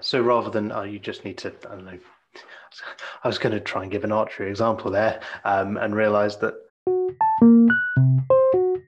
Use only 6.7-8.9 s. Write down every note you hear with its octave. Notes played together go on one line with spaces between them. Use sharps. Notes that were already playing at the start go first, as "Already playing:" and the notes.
F#4
A5
A#3
F#6
C3
C5
F#4